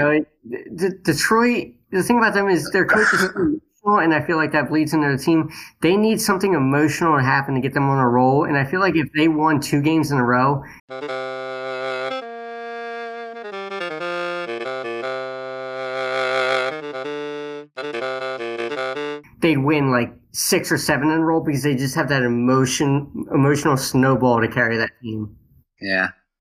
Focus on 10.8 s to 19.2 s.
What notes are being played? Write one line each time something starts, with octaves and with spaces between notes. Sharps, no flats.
C3
D3
C3
C4
A#3
A#3
G#3
G3
G3
F3
D#3
F3
A#2
A#2
C3
A#2
C3
D#3
D3
C3
D3
C3
D3
A#2
C3
C3
A#2
A#2
D3
C3
D3